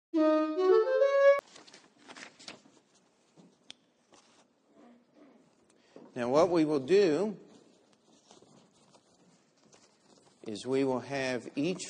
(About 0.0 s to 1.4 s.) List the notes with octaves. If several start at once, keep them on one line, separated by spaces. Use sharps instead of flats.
E4
D#4
F#4
A4
C5
C#5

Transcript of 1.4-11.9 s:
Now, what we will do is we will have each